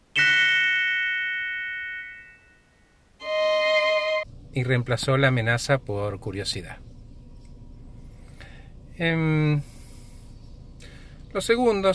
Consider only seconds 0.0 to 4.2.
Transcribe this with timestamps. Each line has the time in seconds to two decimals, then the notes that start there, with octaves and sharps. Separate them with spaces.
0.16 F#6 A#6 B6 C#7 E7 G7
3.26 D#5 C6